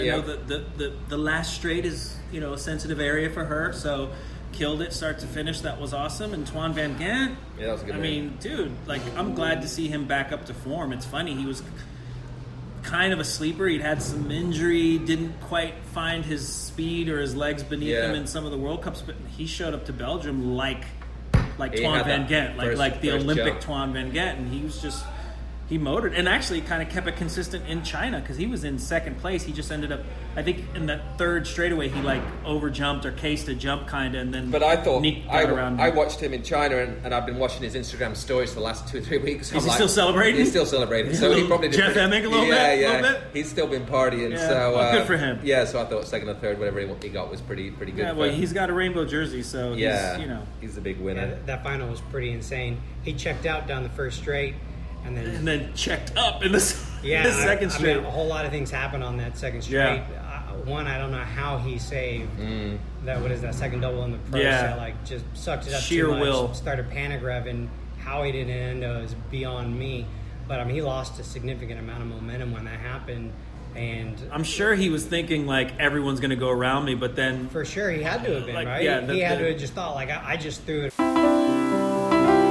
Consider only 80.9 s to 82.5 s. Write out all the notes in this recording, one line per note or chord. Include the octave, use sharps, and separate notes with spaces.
C4 E4
E4
C4 D4
C3
G3
C3
E4
C3 F4
G4